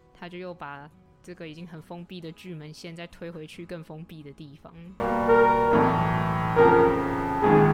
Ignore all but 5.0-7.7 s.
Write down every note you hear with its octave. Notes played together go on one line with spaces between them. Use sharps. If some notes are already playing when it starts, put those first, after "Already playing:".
Already playing: B2 G3 A#3
A#4
B1 A2 E3
F2 C#3 F3 A#4
A#1 G#2 D#3 G#4